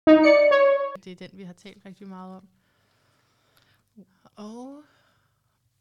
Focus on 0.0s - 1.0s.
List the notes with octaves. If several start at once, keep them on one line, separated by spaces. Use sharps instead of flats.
D#4
D5 C#7
C#5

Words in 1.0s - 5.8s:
øh, det er den, vi har talt rigtig meget om. Og